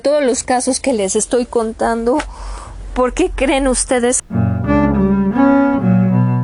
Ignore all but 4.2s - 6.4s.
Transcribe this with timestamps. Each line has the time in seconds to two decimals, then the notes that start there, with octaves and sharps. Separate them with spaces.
4.31 F#2 A#2
4.65 C#2 D4
4.94 G3
5.34 B3 C#4
5.80 A#2 F#3
6.11 B2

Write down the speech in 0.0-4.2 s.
todos los casos que les estoy contando, ¿por qué creen ustedes